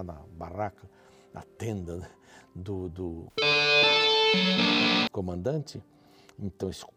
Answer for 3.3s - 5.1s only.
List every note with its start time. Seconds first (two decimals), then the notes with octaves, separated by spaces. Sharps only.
3.38 A4 D5
3.83 A4 A5
4.34 F#3
4.58 A#3 D4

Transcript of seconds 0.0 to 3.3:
na barraca, na tenda né, do, do